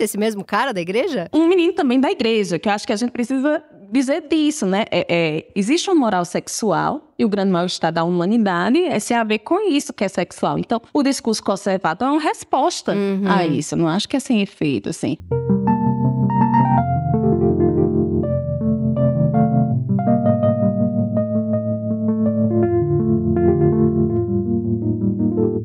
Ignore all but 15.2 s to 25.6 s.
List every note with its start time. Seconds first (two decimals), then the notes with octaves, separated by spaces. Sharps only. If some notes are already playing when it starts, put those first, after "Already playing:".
Already playing: F2
15.31 C3 A#4
15.50 G3
15.67 A#3 A5
15.86 C3
16.04 C3
16.23 G3
16.30 A#5
16.41 A#3 A5
16.54 A#5
16.60 C3
16.65 G5
16.77 F2 F5
16.96 D#3
17.14 A3 A4
17.23 G4
17.32 F2 F4
17.41 G4
17.50 F2 D#4
17.60 F4
17.68 D#3 D#4
17.78 G4
17.87 A3
18.06 F2
18.23 C3 D5
18.42 D#3
18.61 A3
18.78 C3
18.97 C3 D5
19.15 D#3
19.33 A3 F5
19.52 C3
19.70 A2
19.89 G3
19.99 F5
20.07 A#3 D#5
20.25 A2 D#5
20.43 A2 D#5
20.62 G3
20.80 A#3
20.98 A2
21.17 A3 D#5
21.35 A3
21.53 A2 D#5
21.72 A2
21.90 A3
22.08 A3
22.26 A2 D5
22.44 A2
22.51 F4
22.63 F2 F4
22.82 D3
23.00 A3
23.18 F2
23.36 F2 F4
23.48 G4
23.55 D3
23.61 F4
23.72 A3
23.91 F2
24.10 A2 F4
24.28 G3
24.46 A#3
24.64 A2
24.82 A2 D#4
25.01 G3
25.19 A#3 D#4
25.32 F4
25.37 A2 A4
25.43 G4